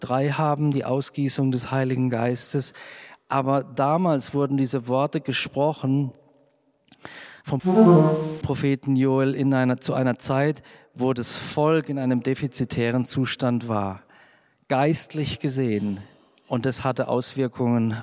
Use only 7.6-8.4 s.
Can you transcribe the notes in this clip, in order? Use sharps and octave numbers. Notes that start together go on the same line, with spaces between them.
F#3
A3
F3
D#3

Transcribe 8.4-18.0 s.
Propheten Joel in einer, zu einer Zeit, wo das Volk in einem defizitären Zustand war. Geistlich gesehen. Und das hatte Auswirkungen